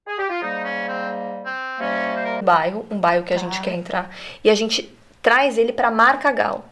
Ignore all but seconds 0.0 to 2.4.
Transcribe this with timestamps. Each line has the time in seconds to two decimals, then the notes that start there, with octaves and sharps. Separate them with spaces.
0.07 G#4
0.18 G4
0.30 F4
0.41 G#2 G3 A#3 D#4
0.63 C#4
0.87 C4
1.45 C4
1.79 C3 G3 A#3 C#4
2.14 C5
2.24 A#4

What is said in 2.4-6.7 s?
bairro, um bairro que a gente Tá. quer entrar, e a gente traz ele para a marca Gal.